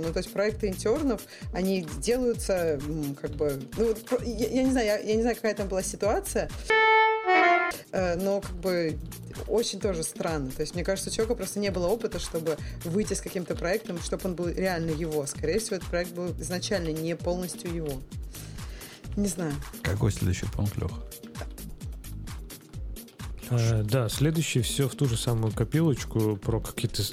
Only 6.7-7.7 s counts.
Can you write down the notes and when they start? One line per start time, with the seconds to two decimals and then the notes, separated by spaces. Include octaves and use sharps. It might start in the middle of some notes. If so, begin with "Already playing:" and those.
Already playing: A4
7.26 F#4
7.35 E4
7.42 F4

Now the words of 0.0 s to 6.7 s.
Ну, то есть проекты интернов, они делаются как бы... Ну, я, я не знаю, я, я не знаю, какая там была ситуация,